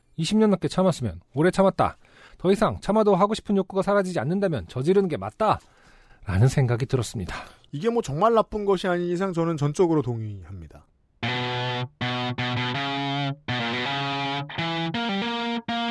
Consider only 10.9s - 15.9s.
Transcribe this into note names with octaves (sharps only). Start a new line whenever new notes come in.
A#2
B2
B2
B2
B2
C#3
B2
A#2
B2
C#3
E3
A#3
G3
A#3
A#3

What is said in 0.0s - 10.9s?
20년 넘게 참았으면 오래 참았다. 더 이상 참아도 하고 싶은 욕구가 사라지지 않는다면 저지르는 게 맞다. 라는 생각이 들었습니다. 이게 뭐 정말 나쁜 것이 아닌 이상 저는 전적으로 동의합니다.